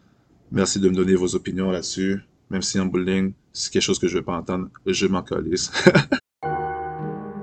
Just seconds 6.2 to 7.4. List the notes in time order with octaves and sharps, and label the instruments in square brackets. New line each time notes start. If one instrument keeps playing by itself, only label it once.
[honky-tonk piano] D#2 F#4 F#6 [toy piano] G5
[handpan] D#3 G#3 [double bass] G3